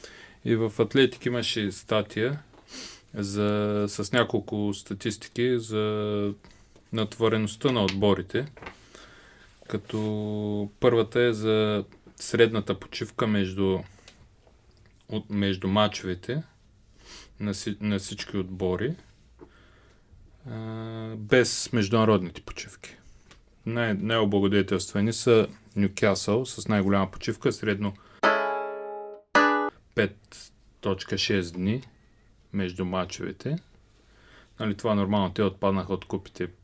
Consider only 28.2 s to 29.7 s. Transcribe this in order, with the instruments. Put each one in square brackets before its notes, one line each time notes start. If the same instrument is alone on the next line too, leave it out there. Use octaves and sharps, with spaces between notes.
[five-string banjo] G#3 C#4 E4 A4
D4 G#4 B4 D5